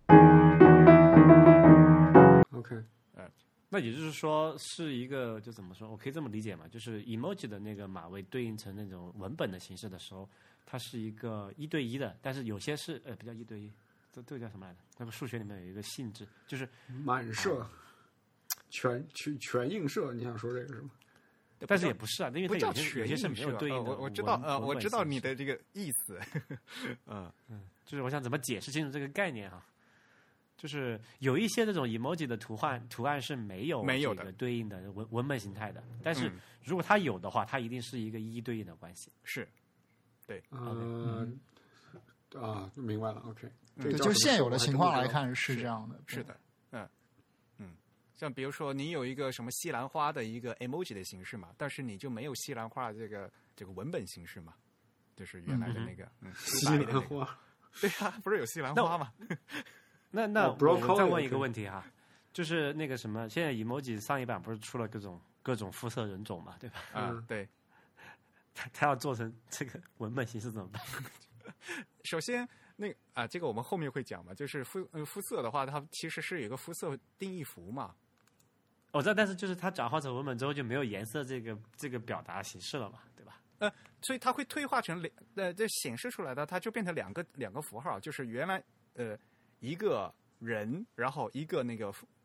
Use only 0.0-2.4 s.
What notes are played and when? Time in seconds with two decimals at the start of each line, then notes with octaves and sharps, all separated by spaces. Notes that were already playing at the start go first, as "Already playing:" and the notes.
0.09 E2 D#3 G#4
0.60 E2 D#3 F#4
0.87 E4
1.12 E2 D#3
1.29 E4
1.46 E4
1.63 E2 D#4
1.69 D#3
2.14 F#2 C#3 E3 F#4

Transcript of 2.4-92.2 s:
OK，那也就是说是一个就怎么说？我可以这么理解嘛？就是 emoji 的那个码位对应成那种文本的形式的时候，它是一个一对一的，但是有些是呃不叫一对一，这这个叫什么来着？那个数学里面有一个性质，就是满射，全全全映射，你想说这个是吗？但是也不是啊，因为不叫它有些有些是全映射没有对应的呃我我知道文呃，我知道你的这个意思，嗯，就是我想怎么解释清楚这个概念哈、就是有一些这种 emoji 的图案图案是没有没有的。对应的文文本形态的，但是嗯。如果它有的话，它一定是一个一一对应的关系。是。对，嗯，啊，明白了。OK，对，就现有的情况来看是这样的。是的，嗯。嗯，像比如说你有一个什么西兰花的一个 emoji 的形式嘛，但是你就没有西兰花这个这个文本形式嘛，就是原来的那个嗯西兰花，对啊，不是有西兰花吗？那那哦我再问一个问题哈，就是那个什么，现在 emoji 上一版不是出了各种各种肤色人种嘛，对吧？啊嗯，对，他他要做成这个文本形式怎么办？首先那个啊，这个我们后面会讲嘛，就是肤呃肤色的话，它其实是有一个肤色定义符嘛，我知道，但是就是它转化成文本之后就没有颜色这个这个表达形式了嘛，对吧？呃，所以它会退化成两呃，这显示出来的，它就变成两个两个符号，就是原来呃一个人，然后一个那个肤